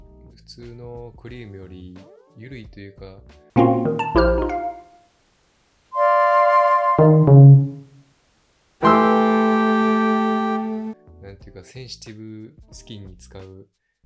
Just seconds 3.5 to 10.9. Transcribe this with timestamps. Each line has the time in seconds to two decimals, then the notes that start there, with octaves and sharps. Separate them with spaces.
3.56 A#2 A#3 C4 C#4 F4 F#4
3.85 D#3
3.99 A5
4.15 A#1 E4 G4 C5 F6
4.38 D#4 F4
4.49 F5
5.95 D5 F5 C6
6.99 D#3
7.27 C#3
8.83 E3 A3 G4 G5 C6 E6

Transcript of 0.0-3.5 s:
普通のクリームより緩いというか、